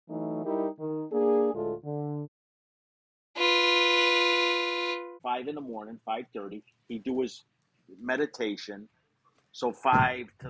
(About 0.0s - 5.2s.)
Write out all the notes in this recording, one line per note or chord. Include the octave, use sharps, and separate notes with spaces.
E3 F#3 A3 D#4
G3 D#4 E4 G4 A#4
D#3
A#3 D4 G#4
D2 A2 G#3 F4 A4
D3
F4 B4